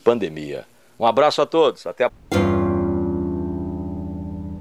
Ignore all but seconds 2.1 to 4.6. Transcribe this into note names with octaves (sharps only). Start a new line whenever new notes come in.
E2 G2 C#4 F4 F5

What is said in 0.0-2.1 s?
pandemia. Um abraço a todos, até a